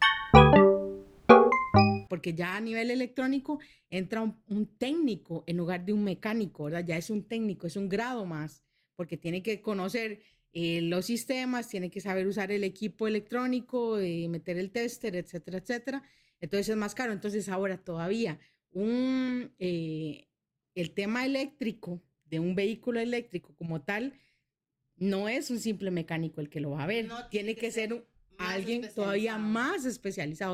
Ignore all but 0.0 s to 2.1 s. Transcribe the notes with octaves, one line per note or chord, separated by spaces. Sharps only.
A5 C#6 F#6 G6 A#6
D2 G4 B4 D#6 G#6
G3 D4
A#3 B3 G4 G#4 C#5
C6
G#2 G4 D#7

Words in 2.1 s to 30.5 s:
Porque ya a nivel electrónico entra un, técnico en lugar de un mecánico, ¿verdad? Ya es un técnico, es un grado más, porque tiene que conocer eh, los sistemas, tiene que saber usar el equipo electrónico, eh, meter el tester, etcétera, etcétera. Entonces es más caro. Entonces ahora todavía un, eh, el tema eléctrico de un vehículo eléctrico como tal no es un simple mecánico el que lo va a ver. tiene, que, ser un, alguien todavía más especializado.